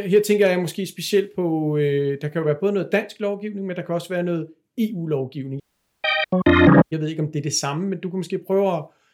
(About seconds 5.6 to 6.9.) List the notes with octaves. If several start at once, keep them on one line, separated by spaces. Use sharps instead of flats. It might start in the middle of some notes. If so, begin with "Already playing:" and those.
D#5 G5
F#3
F2 D4 F4 D#5
C#3 E3 F3 G3 C#4 D#4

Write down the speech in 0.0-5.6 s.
her, her tænker jeg måske specielt på, øh, der kan jo være både noget dansk lovgivning, men der kan også være noget EU-lovgivning.